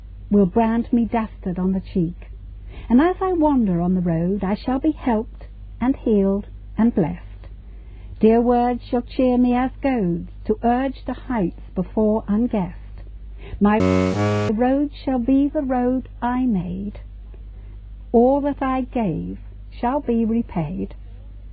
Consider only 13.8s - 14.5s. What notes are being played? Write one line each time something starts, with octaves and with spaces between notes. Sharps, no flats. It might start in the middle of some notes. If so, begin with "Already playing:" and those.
Already playing: F#2
G#2